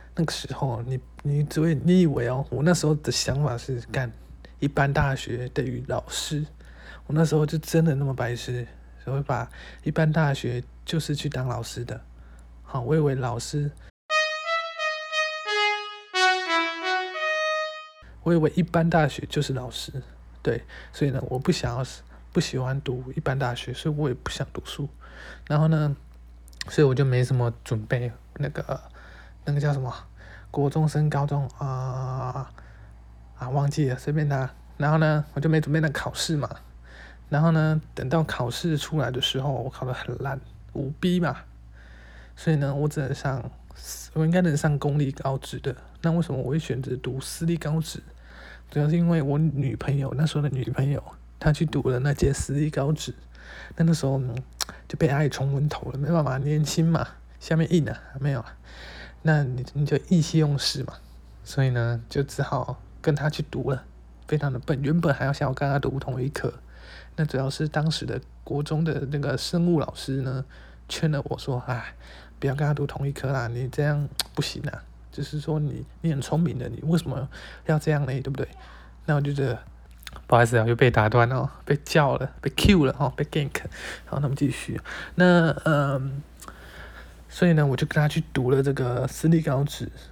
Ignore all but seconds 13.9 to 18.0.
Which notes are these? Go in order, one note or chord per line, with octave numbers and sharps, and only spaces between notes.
D#5
E5
D#5
D#5
G#4
F#4
E4
F#4
D#5